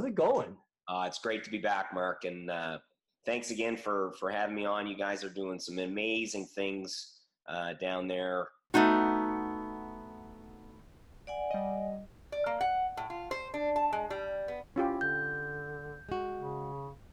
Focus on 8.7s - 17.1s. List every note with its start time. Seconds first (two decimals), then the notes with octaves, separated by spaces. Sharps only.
8.74 A3 B3 D#4 F#4
11.27 D5 F#5 G#5
11.51 G3 D#5
12.32 D5
12.46 A#3
12.61 F#5
12.97 A2
13.10 F4
13.31 C5
13.54 D4
13.76 A5
13.93 G#3
14.10 G3
14.48 B3
14.76 C#4 E4 F4 G4
15.01 D3 G6
16.09 G#3 F#4
16.38 C#3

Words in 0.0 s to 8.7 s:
it going? Uh, it's great to be back, Mark, and uh, thanks again for for having me on. You guys are doing some amazing things uh, down there,